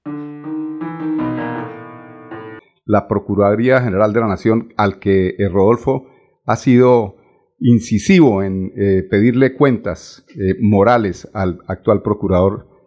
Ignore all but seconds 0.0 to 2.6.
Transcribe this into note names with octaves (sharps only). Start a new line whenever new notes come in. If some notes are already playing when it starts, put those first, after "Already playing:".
D3
D#3
E3
D#3
B2
A#2
A2
A2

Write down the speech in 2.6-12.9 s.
la Procuraduría General de la Nación, al que eh, Rodolfo ha sido incisivo en eh, pedirle cuentas eh, morales al actual Procurador